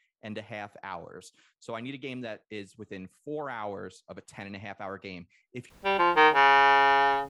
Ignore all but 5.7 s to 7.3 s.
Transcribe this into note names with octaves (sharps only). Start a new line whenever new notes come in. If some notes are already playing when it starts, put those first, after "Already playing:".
G3
F3
D#3
C#3